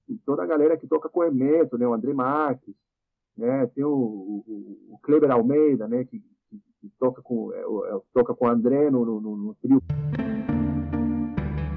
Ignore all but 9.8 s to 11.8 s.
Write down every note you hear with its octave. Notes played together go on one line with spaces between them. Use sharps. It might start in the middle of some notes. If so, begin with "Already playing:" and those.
Already playing: E2
D3
A#3
A3 C4
E2 D3 A#3 D4
A#3 D4
D2 D3 E3 G3
E3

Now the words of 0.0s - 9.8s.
toda a galera que toca com o Hermeto, né? O André Marques, né? Tem o, o, o Kleber Almeida, né? Que, que, que toca com é, é toca com o André no, no, no trio